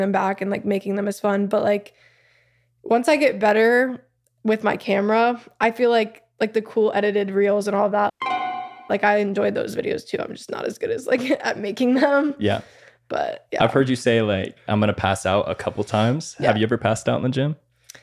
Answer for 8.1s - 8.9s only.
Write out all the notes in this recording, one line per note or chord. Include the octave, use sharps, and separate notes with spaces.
F#5 G5 C6